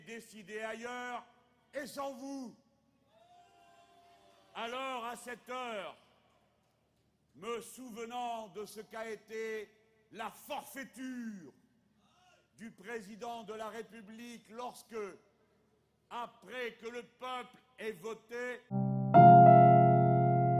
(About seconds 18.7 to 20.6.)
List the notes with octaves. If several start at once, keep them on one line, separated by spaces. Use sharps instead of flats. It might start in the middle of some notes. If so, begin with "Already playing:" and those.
Already playing: C3 G3
C3 F3 G#3 F5
E5